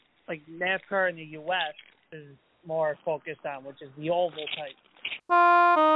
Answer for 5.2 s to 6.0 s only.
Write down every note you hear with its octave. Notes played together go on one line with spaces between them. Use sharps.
F4
D#4